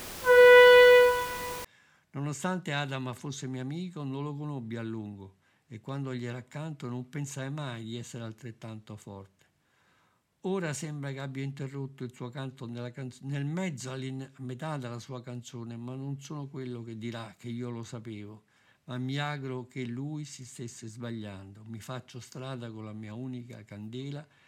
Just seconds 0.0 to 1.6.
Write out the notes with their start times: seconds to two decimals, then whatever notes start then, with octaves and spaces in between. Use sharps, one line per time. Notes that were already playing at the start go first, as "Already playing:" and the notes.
0.25 B4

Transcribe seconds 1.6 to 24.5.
Nonostante Adam fosse mio amico, non lo conobbi a lungo e quando gli era accanto non pensai mai di essere altrettanto forte. Ora sembra che abbia interrotto il suo canto canz- nel mezzo, a metà della sua canzone, ma non sono quello che dirà che io lo sapevo, ma mi auguro che lui si stesse sbagliando. Mi faccio strada con la mia unica candela